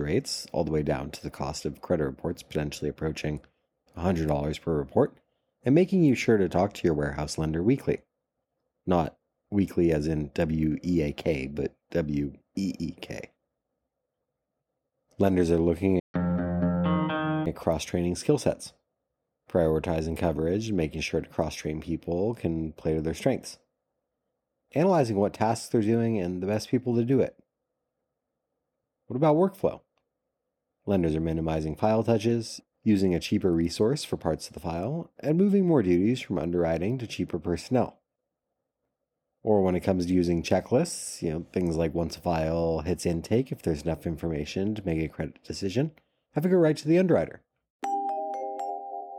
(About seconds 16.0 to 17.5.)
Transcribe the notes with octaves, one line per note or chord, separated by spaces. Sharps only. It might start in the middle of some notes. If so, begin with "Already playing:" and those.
F2
F2
F2
D#3
D#3